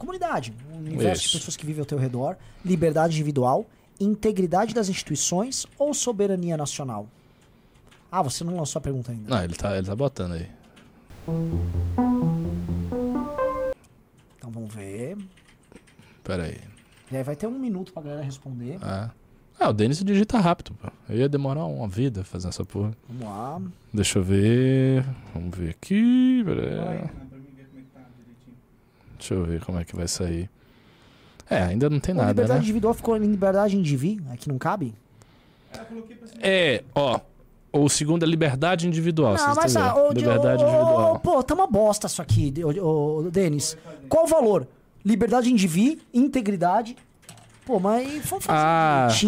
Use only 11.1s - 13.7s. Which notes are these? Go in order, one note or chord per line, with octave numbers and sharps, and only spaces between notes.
E3
F2
F2
B3
E3
F2
F2
B3
D4
C5